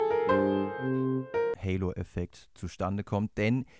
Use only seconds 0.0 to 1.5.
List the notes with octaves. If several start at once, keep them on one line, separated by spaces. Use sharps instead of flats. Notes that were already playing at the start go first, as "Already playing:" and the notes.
Already playing: G#4 A4
A#4
G2 C5
C3
A#4